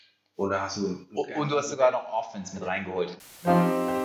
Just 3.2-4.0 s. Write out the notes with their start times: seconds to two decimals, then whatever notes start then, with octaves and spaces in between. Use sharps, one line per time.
3.45 F3 C4 D#4 G4 C5
3.88 G4 C5